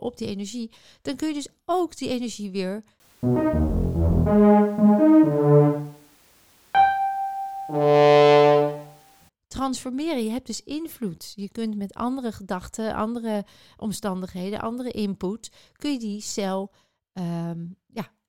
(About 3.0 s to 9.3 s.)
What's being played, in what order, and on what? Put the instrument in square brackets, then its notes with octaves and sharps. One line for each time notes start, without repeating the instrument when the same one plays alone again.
[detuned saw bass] B2
D#4
D#2
F1
E2
E1
G#3
G#3
D#4
D3
[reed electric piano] G5
[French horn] D3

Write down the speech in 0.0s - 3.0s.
op die energie. Dan kun je dus ook die energie weer